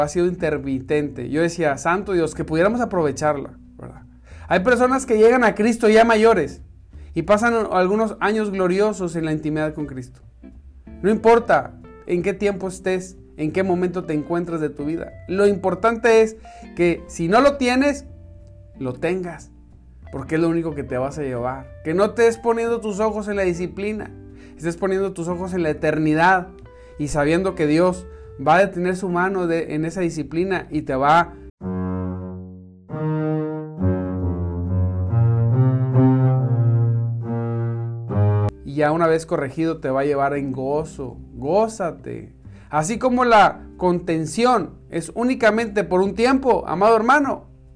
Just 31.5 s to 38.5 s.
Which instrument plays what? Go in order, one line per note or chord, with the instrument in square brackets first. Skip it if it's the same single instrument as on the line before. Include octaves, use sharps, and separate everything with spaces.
[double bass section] F#2
D#3
F#2
F2
F#2
A#2
C3
C3
A#2
A#2
G#2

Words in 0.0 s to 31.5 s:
Ha sido intermitente. Yo decía, Santo Dios, que pudiéramos aprovecharla. Hay personas que llegan a Cristo ya mayores y pasan algunos años gloriosos en la intimidad con Cristo. No importa en qué tiempo estés, en qué momento te encuentras de tu vida. Lo importante es que si no lo tienes, lo tengas. Porque es lo único que te vas a llevar. Que no estés poniendo tus ojos en la disciplina. Estés poniendo tus ojos en la eternidad. Y sabiendo que Dios va a detener su mano en esa disciplina y te va,